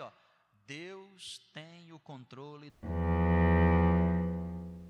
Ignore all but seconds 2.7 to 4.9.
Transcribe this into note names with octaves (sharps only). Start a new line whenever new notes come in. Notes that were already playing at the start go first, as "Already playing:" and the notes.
E2 F3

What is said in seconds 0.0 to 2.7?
ó. Deus tem o controle